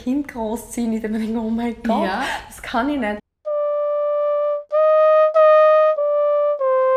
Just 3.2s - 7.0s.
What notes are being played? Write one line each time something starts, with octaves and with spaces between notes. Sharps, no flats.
D5
D#5
D#5
D5
C5